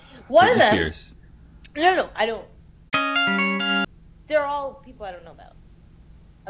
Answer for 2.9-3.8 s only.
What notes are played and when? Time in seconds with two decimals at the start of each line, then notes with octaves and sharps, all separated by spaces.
2.94 C#4 D#5
3.16 F5
3.27 G3
3.38 C#5
3.60 C#4 F5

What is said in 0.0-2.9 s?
One of them. Spears. No, no, I don't.